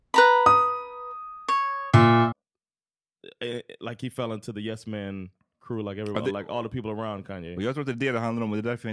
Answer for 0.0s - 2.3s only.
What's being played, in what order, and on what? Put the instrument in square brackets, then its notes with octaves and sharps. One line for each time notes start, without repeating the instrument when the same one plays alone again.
[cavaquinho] B4 A#5 B5
[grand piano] D#6
[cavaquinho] C#5
[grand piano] A#2 [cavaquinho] E5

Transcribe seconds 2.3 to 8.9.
eh, like he fell into the yes man crew, like everybody, det- like all the people around Kanye. och jag tror att det är det det handlar om och det är därför jag